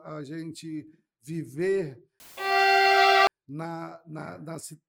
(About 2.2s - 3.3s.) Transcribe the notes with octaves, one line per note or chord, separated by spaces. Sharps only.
G4 F5
E5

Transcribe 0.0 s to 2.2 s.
a gente viver